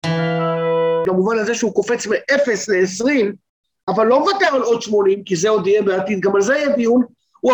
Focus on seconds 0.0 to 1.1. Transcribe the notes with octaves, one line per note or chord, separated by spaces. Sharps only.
E3
F5
E4
B4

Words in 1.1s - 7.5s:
במובן הזה שהוא קופץ מ-0 ל-20, אבל לא מוותר על עוד 80, כי זה עוד יהיה בעתיד, גם על זה יהיה דיון, הוא